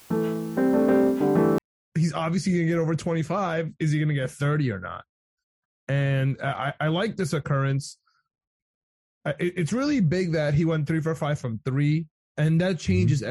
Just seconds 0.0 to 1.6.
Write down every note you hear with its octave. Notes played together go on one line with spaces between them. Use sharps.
E3 A3
G3 C4
A3 D4
G3 C4
D3 G3
E3 A3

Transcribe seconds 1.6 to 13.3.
he's obviously going to get over 25. Is he going to get 30 or not? And I, I like this occurrence. It's really big that he went three for five from three, and that changes mm-hmm.